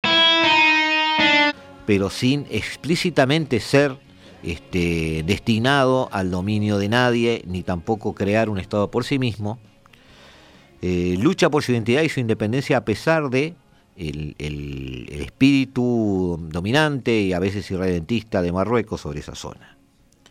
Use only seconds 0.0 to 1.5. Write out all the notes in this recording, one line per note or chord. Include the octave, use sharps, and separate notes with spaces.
E4
D#4
D4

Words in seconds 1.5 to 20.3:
pero sin explícitamente ser este, destinado al dominio de nadie, ni tampoco crear un Estado por sí mismo, eh, lucha por su identidad y su independencia a pesar de el, espíritu dominante y a veces irredentista de Marruecos sobre esa zona.